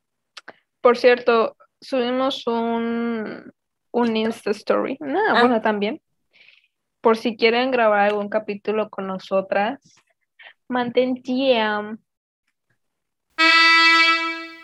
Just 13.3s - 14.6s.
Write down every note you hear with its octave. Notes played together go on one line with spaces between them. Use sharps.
E4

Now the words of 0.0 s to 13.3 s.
Por cierto, subimos un, un Insta Story. No, ah. bueno, también por si quieren grabar algún capítulo con nosotras, mantén